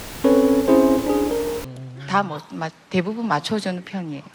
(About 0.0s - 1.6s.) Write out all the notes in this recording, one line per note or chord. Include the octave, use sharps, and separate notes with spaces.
C4 C#4 A4 B4 C#5
C4 C#4 E4 G#4 C5
D4 G#4
A#4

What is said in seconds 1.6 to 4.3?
다 뭐, 마- 대부분 맞춰주는 편이에요.